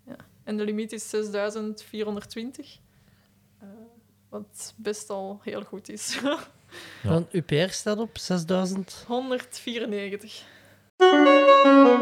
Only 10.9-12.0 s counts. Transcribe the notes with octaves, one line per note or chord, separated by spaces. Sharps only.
F#4
D4
C#5
C#5
C#4
B3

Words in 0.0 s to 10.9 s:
En de limiet is 6420. eh, wat best al heel goed is. Ja. Want UPR staat op 6000. 194.